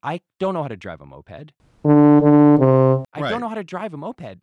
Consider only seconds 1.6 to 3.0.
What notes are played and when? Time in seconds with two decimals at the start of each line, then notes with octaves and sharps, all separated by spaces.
1.85 D3
2.22 D3
2.59 C3